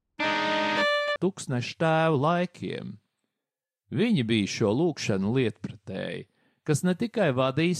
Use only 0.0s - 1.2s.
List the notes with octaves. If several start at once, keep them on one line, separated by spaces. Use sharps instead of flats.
G#3 D4 D#4
D5